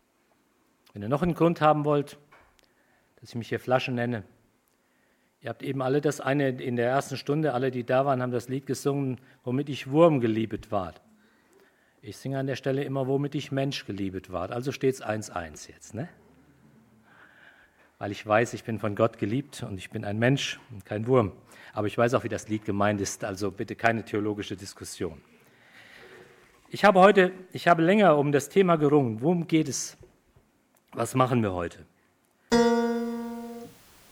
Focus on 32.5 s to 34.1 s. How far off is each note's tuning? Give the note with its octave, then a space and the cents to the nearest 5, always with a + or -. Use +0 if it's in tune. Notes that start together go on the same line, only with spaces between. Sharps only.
A#3 +0 B4 -40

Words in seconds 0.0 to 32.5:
Wenn ihr noch einen Grund haben wollt, dass ich mich hier Flasche nenne, ihr habt eben alle das eine in der ersten Stunde, alle, die da waren, haben das Lied gesungen, womit ich Wurm geliebet ward. Ich singe an der Stelle immer, womit ich Mensch geliebet ward. Also steht es 1-1 jetzt, ne? Weil ich weiß, ich bin von Gott geliebt und ich bin ein Mensch und kein Wurm. Aber ich weiß auch, wie das Lied gemeint ist, also bitte keine theologische Diskussion. Ich habe heute, ich habe länger um das Thema gerungen. Worum geht es? Was machen wir heute?